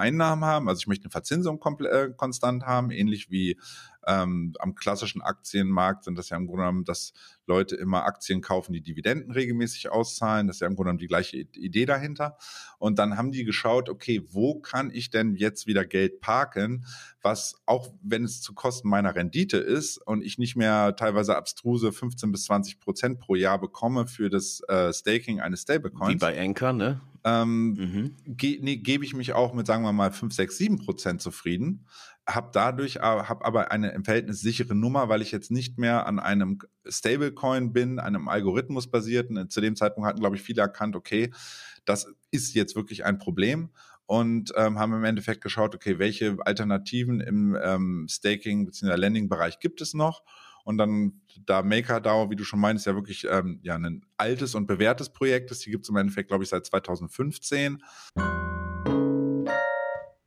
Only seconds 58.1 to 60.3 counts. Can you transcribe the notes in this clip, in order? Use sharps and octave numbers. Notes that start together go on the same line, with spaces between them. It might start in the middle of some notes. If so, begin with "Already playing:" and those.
E2 F3 G3 C6 C#6 F#6
C#3 A3 C#4 D#4 A4 B4
C#5 D5 F5 A#5 F6 A#6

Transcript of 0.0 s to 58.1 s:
Einnahmen haben, also ich möchte eine Verzinsung äh, konstant haben, ähnlich wie ähm, am klassischen Aktienmarkt sind das ja im Grunde genommen, dass Leute immer Aktien kaufen, die Dividenden regelmäßig auszahlen. Das ist ja im Grunde genommen die gleiche Idee dahinter. Und dann haben die geschaut, okay, wo kann ich denn jetzt wieder Geld parken, was auch wenn es zu Kosten meiner Rendite ist und ich nicht mehr teilweise abstruse 15 bis 20 Prozent pro Jahr bekomme für das äh, Staking eines Stablecoins. Wie bei Anchor, ne? Ähm, mhm. ge nee, gebe ich mich auch mit, sagen wir mal, 5, 6, 7 Prozent zufrieden, habe dadurch hab aber eine im Verhältnis sichere Nummer, weil ich jetzt nicht mehr an einem Stablecoin bin, einem Algorithmus basierten. Zu dem Zeitpunkt hatten, glaube ich, viele erkannt, okay, das ist jetzt wirklich ein Problem und ähm, haben im Endeffekt geschaut, okay, welche Alternativen im ähm, Staking bzw. Lending-Bereich gibt es noch und dann, da MakerDAO, wie du schon meinst, ja wirklich ähm, ja ein altes und bewährtes Projekt ist, die gibt es im Endeffekt, glaube ich, seit 2015.